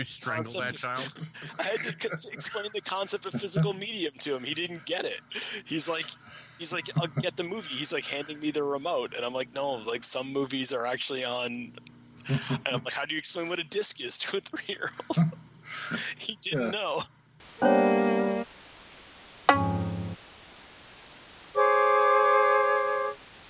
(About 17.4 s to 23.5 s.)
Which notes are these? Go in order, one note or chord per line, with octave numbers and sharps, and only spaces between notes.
G3 A#3 B3 D4 C5 C#5 G5
F2 G#2 C#4 G#5
G#4 C5 C#5 D6